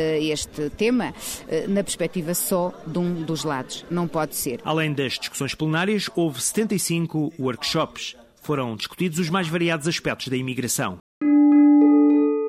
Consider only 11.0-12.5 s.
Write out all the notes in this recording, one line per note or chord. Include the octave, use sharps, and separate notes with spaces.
D4
D4
A4
A4